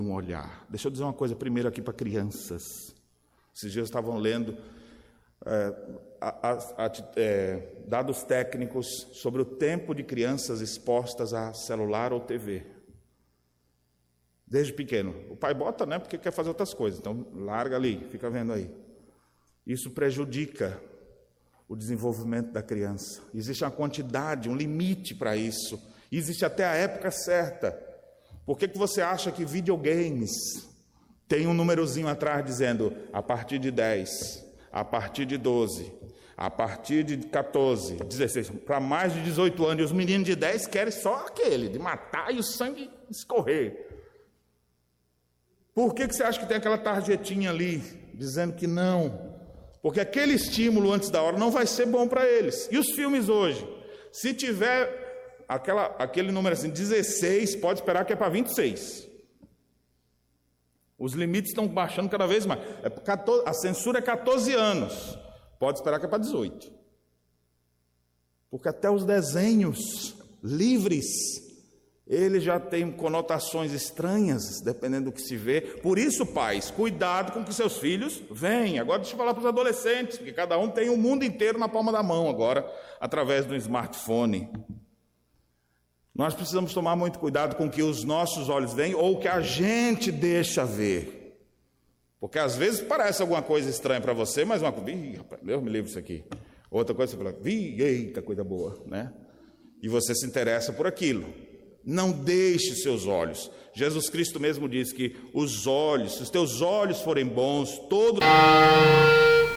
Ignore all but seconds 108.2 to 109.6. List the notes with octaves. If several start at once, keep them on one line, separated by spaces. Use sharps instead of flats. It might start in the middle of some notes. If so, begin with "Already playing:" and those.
A#4 G5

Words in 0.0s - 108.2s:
um olhar. Deixa eu dizer uma coisa primeiro aqui para crianças. Esses dias estavam lendo dados técnicos sobre o tempo de crianças expostas a celular ou TV. Desde pequeno. O pai bota, né? Porque quer fazer outras coisas. Então, larga ali, fica vendo aí. Isso prejudica o desenvolvimento da criança. Existe uma quantidade, um limite para isso. Existe até a época certa. Por que, que você acha que videogames tem um númerozinho atrás dizendo a partir de 10? A partir de 12, a partir de 14, 16, para mais de 18 anos, e os meninos de 10 querem só aquele, de matar e o sangue escorrer. Por que, que você acha que tem aquela tarjetinha ali, dizendo que não? Porque aquele estímulo antes da hora não vai ser bom para eles. E os filmes hoje? Se tiver aquela, aquele número assim, 16, pode esperar que é para 26. Os limites estão baixando cada vez mais. É 14, a censura é 14 anos. Pode esperar que é para 18. Porque até os desenhos livres, eles já têm conotações estranhas, dependendo do que se vê. Por isso, pais, cuidado com que seus filhos venham. Agora deixa eu falar para os adolescentes, porque cada um tem o mundo inteiro na palma da mão agora, através do smartphone. Nós precisamos tomar muito cuidado com o que os nossos olhos veem ou o que a gente deixa ver. Porque às vezes parece alguma coisa estranha para você, mas uma coisa, rapaz, Deus me livre isso aqui. Outra coisa você fala, vi, eita, coisa boa, né? E você se interessa por aquilo. Não deixe seus olhos. Jesus Cristo mesmo diz que os olhos, se os teus olhos forem bons, todo